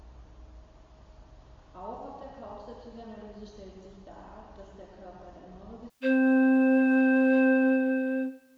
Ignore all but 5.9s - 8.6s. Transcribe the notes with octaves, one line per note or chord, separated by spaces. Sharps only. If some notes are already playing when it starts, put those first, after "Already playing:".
C4 C5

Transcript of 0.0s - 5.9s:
Auch auf der Couch der Psychoanalyse stellt sich dar, dass der Körper der